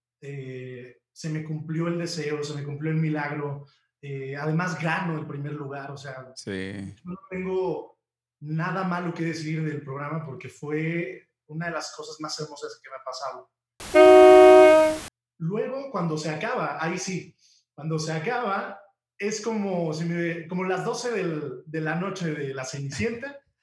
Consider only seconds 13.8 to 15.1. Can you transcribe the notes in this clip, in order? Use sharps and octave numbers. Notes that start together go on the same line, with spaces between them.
D#4 F#4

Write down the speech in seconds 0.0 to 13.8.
eh, se me cumplió el deseo, se me cumplió el milagro. además, gano el primer lugar, o sea, sí. no tengo nada malo que decir del programa porque fue una de las cosas más hermosas que me ha pasado.